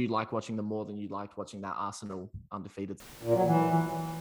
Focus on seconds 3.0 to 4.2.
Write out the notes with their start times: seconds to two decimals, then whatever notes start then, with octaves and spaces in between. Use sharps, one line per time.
3.23 A#2
3.34 F#3
3.45 E3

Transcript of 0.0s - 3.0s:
you like watching them more than you liked watching that Arsenal undefeated